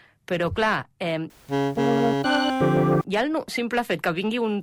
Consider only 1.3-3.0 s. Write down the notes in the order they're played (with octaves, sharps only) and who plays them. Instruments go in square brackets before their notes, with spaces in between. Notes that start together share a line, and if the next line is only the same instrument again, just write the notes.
[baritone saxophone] C#3
[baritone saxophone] C#3 [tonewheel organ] A#3
[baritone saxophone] C4 [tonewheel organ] D4 F#6
[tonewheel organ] D3 F3 G4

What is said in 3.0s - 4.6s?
ha el no- simple fet que vingui un